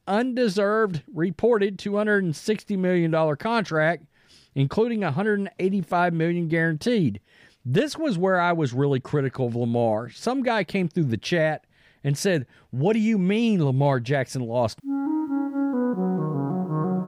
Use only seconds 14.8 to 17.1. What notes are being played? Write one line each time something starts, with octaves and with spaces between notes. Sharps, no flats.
C#4
D#4
C#4
C#4
B3
F#3
D#3
C#3
F#3
D#3
F#3